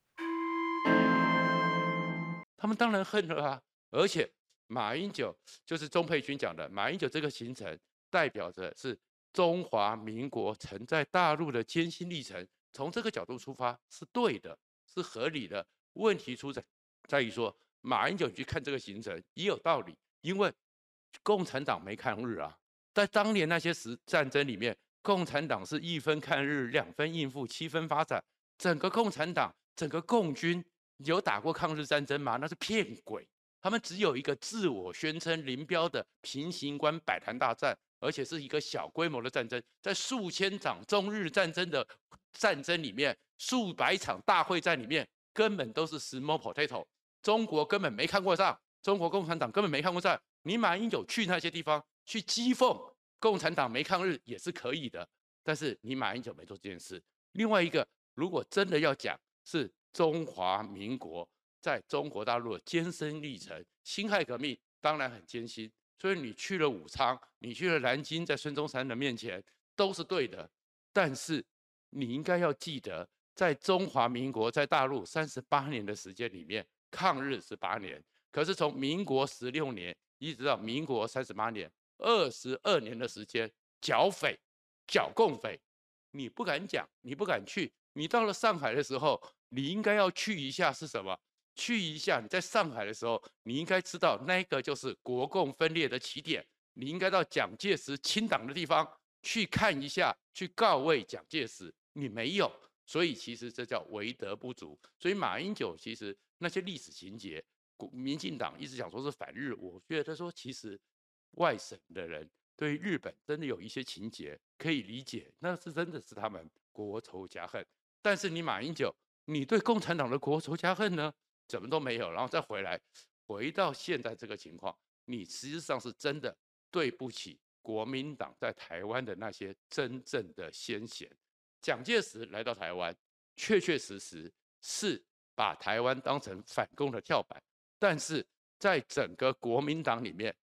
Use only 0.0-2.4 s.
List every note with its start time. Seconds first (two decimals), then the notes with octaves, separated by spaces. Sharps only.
0.18 E4 C6
0.85 E3 F3 A3 C4 D4 D#4 C5